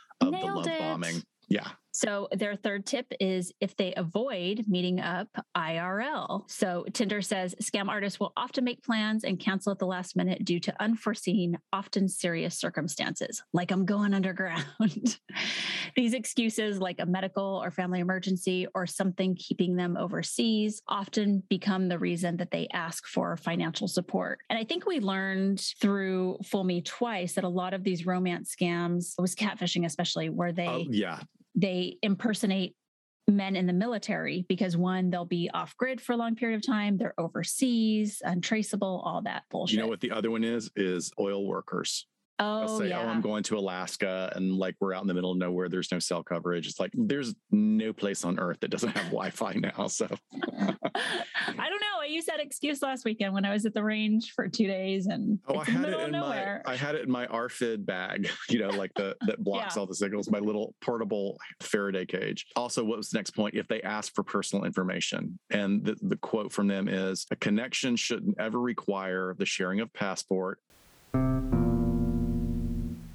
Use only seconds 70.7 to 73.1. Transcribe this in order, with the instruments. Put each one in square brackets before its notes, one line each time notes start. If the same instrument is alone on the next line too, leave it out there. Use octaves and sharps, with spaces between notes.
[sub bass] D1 [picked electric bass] C3
[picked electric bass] E2 A#2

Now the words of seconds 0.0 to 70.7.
of Nailed the love it. bombing. Yeah. So their third tip is if they avoid meeting up IRL. So Tinder says scam artists will often make plans and cancel at the last minute due to unforeseen, often serious circumstances, like I'm going underground. These excuses, like a medical or family emergency or something keeping them overseas, often become the reason that they ask for financial support. And I think we learned through Fool Me Twice that a lot of these romance scams was catfishing, especially where they oh, yeah they impersonate men in the military because one, they'll be off grid for a long period of time, they're overseas, untraceable, all that bullshit. You know what the other one is? Is oil workers. Oh, say, yeah. oh, I'm going to Alaska and like we're out in the middle of nowhere. There's no cell coverage. It's like there's no place on earth that doesn't have Wi Fi now. So I don't know. I used that excuse last weekend when I was at the range for two days and Oh, I had it in my I had it in my RFID bag, you know, like the that blocks Yeah. all the signals, my little portable Faraday cage. Also, what was the next point? If they ask for personal information, and the, the quote from them is a connection shouldn't ever require the sharing of passport.